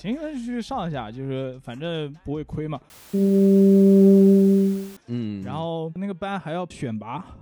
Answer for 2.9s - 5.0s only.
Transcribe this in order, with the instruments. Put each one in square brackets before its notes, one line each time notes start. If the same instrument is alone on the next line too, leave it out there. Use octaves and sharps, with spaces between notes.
[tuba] G3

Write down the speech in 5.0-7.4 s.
嗯，然后那个班还要选拔，